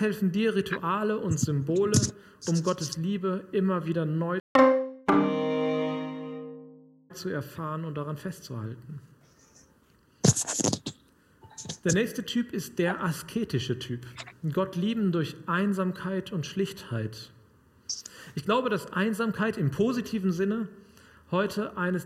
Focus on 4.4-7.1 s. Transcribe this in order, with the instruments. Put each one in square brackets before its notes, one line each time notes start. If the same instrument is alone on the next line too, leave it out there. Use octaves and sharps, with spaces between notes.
[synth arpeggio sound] C4 C5
[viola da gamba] D#3 C4 A#4 [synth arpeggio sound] G3 D4